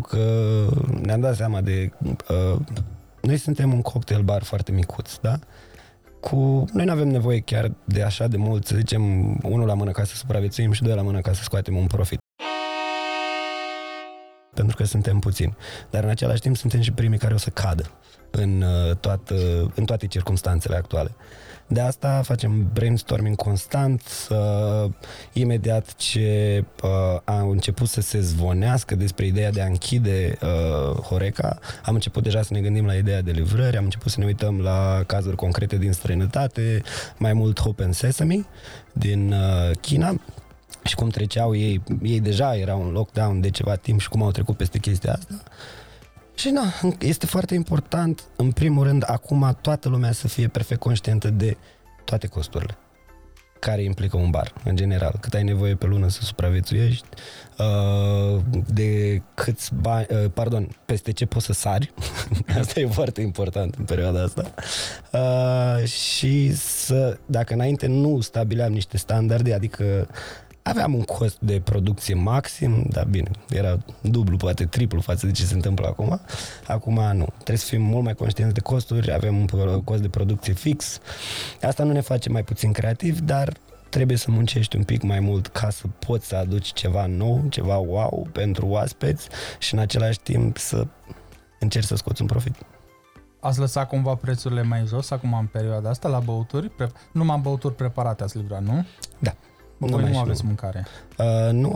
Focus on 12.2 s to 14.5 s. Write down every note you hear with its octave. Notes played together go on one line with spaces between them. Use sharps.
D#4 F#4